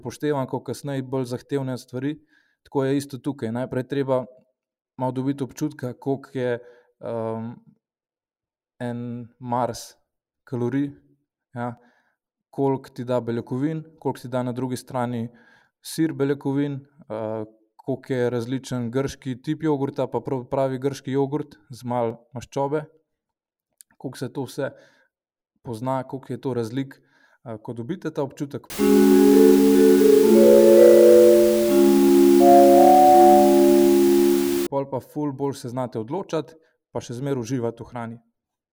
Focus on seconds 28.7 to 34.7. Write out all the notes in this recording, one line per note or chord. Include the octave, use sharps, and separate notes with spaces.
G#3 C#4 F#4 G#4
F#4
G#4
F#4 A4
F#4 A4
G#4
A3 F4 G#4
C#5
G#4 B4
A4 C#5
B4 D5
G#3 C#4 F4
C#5 F5
D5 F#5
G#3 C#4 F4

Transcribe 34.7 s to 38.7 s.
pol pa ful bolj se znate odločati, pa še zmeraj uživati v hrani.